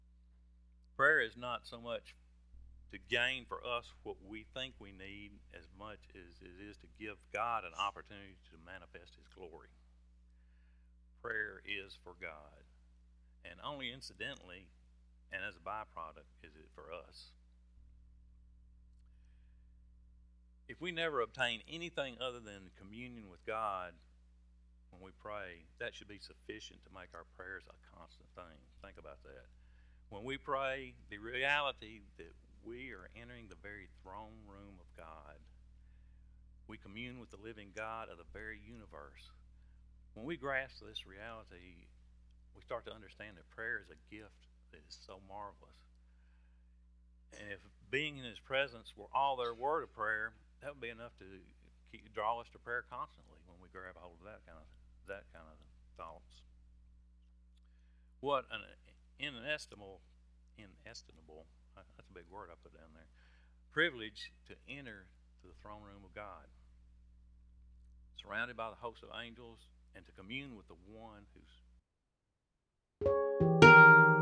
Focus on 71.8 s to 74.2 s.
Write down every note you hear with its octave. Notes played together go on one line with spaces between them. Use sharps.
G#4 C#5
E3 G4
D#3 G4 A#4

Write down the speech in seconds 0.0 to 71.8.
Prayer is not so much to gain for us what we think we need as much as it is to give God an opportunity to manifest His glory. Prayer is for God, and only incidentally and as a byproduct is it for us. If we never obtain anything other than communion with God when we pray, that should be sufficient to make our prayers a constant thing. Think about that. When we pray, the reality that we are entering the very throne room of God. We commune with the living God of the very universe. When we grasp this reality, we start to understand that prayer is a gift that is so marvelous. And if being in His presence were all there were to prayer, that would be enough to keep, draw us to prayer constantly when we grab a hold of that kind of that kind of thoughts. What an inestimable, inestimable that's a big word I put down there. Privilege to enter to the throne room of God, surrounded by the host of angels, and to commune with the one who's